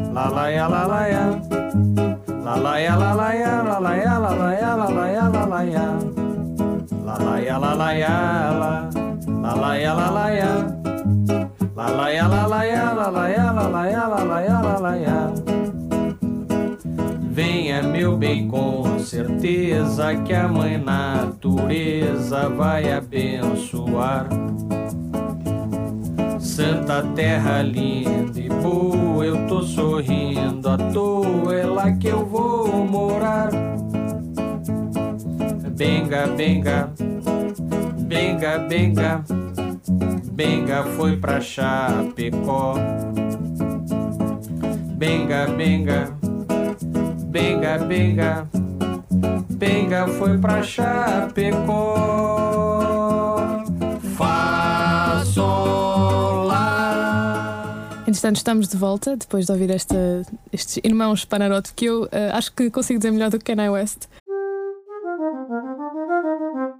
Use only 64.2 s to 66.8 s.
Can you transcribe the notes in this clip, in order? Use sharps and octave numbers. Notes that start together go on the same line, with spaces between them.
G4
G#4
F4
D#4
C4
A#3
C4
D4
D#4
F4
D#4
D#4
C4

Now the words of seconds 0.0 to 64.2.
la la ya la. La la ya la la ya. La la ya la la ya la la ya la la ya la la ya la la ya. La la ya la la ya la. La la ya la la ya. La la ya la la ya la la ya la la ya la la ya la la ya. Venha, meu bem, com certeza que a mãe natureza vai abençoar. Santa terra linda e boa, eu tô sorrindo à toa, é lá que eu vou morar. Benga, benga, benga, benga, benga foi pra Chapecó. Benga, benga, benga, benga, benga foi pra Chapecó. Entretanto, estamos de volta depois de ouvir esta, estes irmãos Panarotti que eu uh, acho que consigo dizer melhor do que Kanye West.